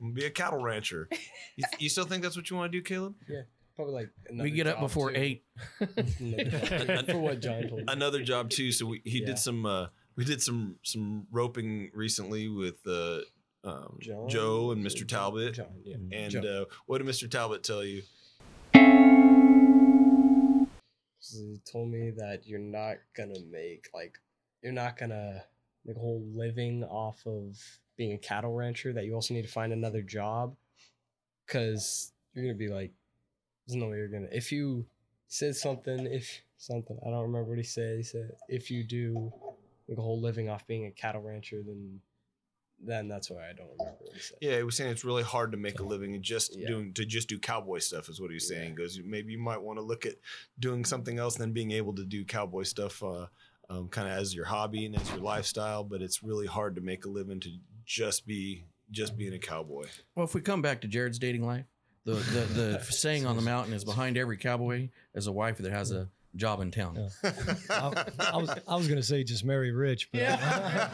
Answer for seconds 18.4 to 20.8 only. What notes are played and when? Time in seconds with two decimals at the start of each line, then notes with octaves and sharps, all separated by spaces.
18.75 C4 C#4 A4 C#5 E5 F5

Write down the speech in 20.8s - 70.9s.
He told me that you're not gonna make like you're not gonna make a whole living off of being a cattle rancher. That you also need to find another job because you're gonna be like, there's no way you're gonna. If you said something, if something, I don't remember what he said. He said if you do make a whole living off being a cattle rancher, then then that's why I don't remember what he said. Yeah, he was saying it's really hard to make a living and just Yeah. doing to just do cowboy stuff is what he's saying. He goes, maybe you might want to look at doing something else than being able to do cowboy stuff, uh, um, kind of as your hobby and as your lifestyle. But it's really hard to make a living to just be just being a cowboy. Well, if we come back to Jared's dating life, the the, the saying on the mountain is behind every cowboy is a wife that has a job in town. I, I was I was gonna say just marry rich, but